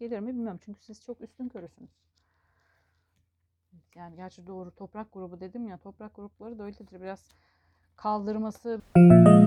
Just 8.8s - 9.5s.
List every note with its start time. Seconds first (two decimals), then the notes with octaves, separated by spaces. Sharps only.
8.95 F3 F5
9.10 A#2 E5
9.26 G#3 D#5